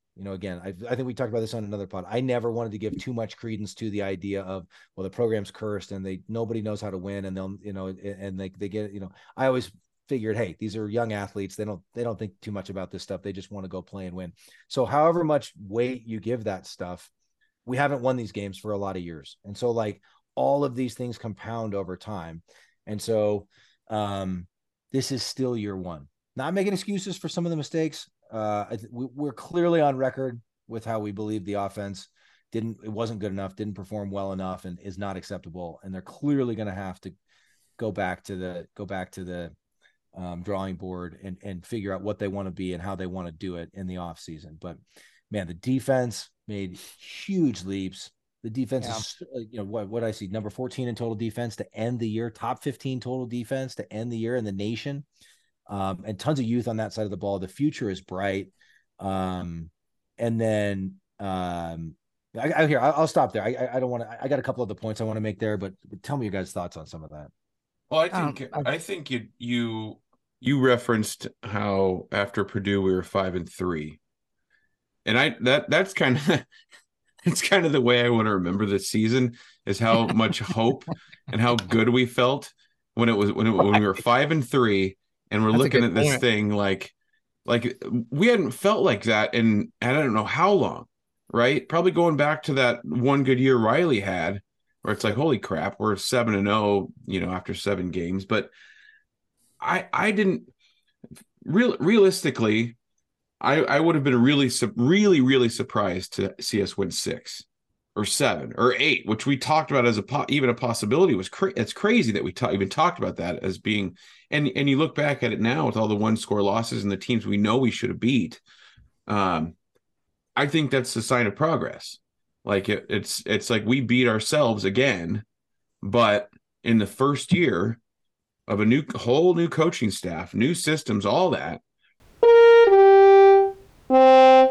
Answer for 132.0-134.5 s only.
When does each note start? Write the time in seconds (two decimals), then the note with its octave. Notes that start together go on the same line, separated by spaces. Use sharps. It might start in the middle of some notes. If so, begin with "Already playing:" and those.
132.23 A#4
132.67 G4
133.91 C4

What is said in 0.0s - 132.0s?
you know again I, I think we talked about this on another pod. I never wanted to give too much credence to the idea of well the program's cursed and they nobody knows how to win and they'll you know and they, they get you know i always figured hey these are young athletes. They don't they don't think too much about this stuff. They just want to go play and win. So however much weight you give that stuff we haven't won these games for a lot of years. And so like all of these things compound over time. And so um this is still year one. Not making excuses for some of the mistakes uh we, we're clearly on record with how we believe the offense didn't it wasn't good enough didn't perform well enough and is not acceptable and they're clearly going to have to go back to the go back to the um, drawing board and and figure out what they want to be and how they want to do it in the off season but man the defense made huge leaps. The defense Yeah. is you know what what I see number 14 in total defense to end the year top 15 total defense to end the year in the nation um, and tons of youth on that side of the ball. The future is bright. Um, and then um, I, I here I'll, I'll stop there. I I, I don't want to. I got a couple of the points I want to make there, but tell me your guys' thoughts on some of that. Well, I Um, think I- I think you you you referenced how after Purdue we were five and three, and I that that's kind of it's kind of the way I want to remember this season is how much hope and how good we felt when it was when it, when we were five and three, and we're That's looking at this point. thing like like we hadn't felt like that in I don't know how long, right? Probably going back to that one good year Riley had where it's like, holy crap, we're seven and zero, you know, after seven games. But I I didn't real realistically, I I would have been really really really surprised to see us win six or seven or eight, which we talked about as a po- even a possibility was cra- it's crazy that we ta- even talked about that as being and and you look back at it now with all the one score losses and the teams we know we should have beat. Um, I think that's a sign of progress. Like it, it's it's like we beat ourselves again, but in the first year of a new whole new coaching staff, new systems, all that,